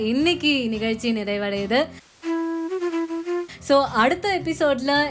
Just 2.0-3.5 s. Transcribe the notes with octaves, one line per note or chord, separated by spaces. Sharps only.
E4
F#4
F4
E4
E4
F4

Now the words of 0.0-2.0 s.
இன்னைக்கு நிகழ்ச்சி நிறைவடையுது.